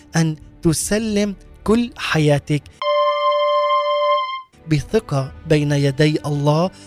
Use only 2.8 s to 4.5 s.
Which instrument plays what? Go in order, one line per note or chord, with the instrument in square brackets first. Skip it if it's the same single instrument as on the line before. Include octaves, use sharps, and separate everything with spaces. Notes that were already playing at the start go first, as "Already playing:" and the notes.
[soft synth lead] D5 [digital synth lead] C6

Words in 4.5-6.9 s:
بثقة بين يدي الله